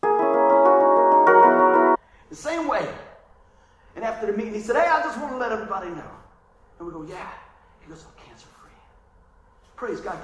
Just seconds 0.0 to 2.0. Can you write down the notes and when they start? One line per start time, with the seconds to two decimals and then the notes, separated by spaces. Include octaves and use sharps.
0.03 A#3 G#4
0.19 C#4 E4
0.33 A#3
0.50 C#4 E4
0.65 A#3 F#4
0.80 D#4
0.96 A#3
1.12 D#4
1.27 F#3 F#4 A#4
1.43 B3 E4
1.59 F#3
1.74 B3 E4